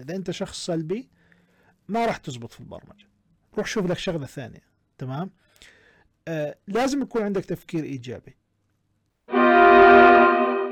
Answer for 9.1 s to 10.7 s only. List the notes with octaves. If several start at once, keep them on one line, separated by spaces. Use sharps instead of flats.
B3 F4 G4 D#5